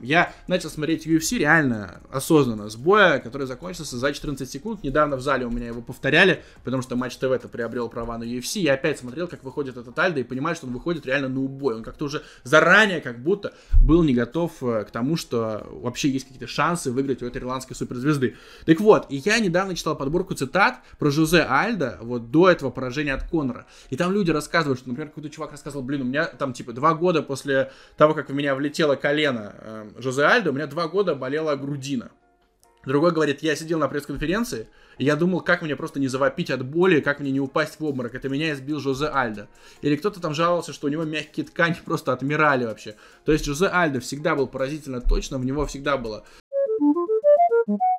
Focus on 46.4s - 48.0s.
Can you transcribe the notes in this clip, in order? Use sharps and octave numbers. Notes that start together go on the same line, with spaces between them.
C#5
A4
D4
F4
A4
D5
F5
A#4
G#3
F#5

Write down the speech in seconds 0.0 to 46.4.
Я начал смотреть UFC реально осознанно, с боя, который закончился за 14 секунд. Недавно в зале у меня его повторяли, потому что Матч ТВ это приобрел права на UFC. Я опять смотрел, как выходит этот Альда, и понимаю, что он выходит реально на убой. Он как-то уже заранее как будто был не готов э, к тому, что вообще есть какие-то шансы выиграть у этой ирландской суперзвезды. Так вот, и я недавно читал подборку цитат про Жозе Альда, вот до этого поражения от Конора. И там люди рассказывают, что, например, какой-то чувак рассказывал, блин, у меня там, типа, два года после того, как в меня влетело колено э, Жозе Альдо, у меня два года болела грудина. Другой говорит, я сидел на пресс-конференции, и я думал, как мне просто не завопить от боли, как мне не упасть в обморок. Это меня избил Жозе Альдо. Или кто-то там жаловался, что у него мягкие ткани просто отмирали вообще. То есть Жозе Альдо всегда был поразительно точно, в него всегда было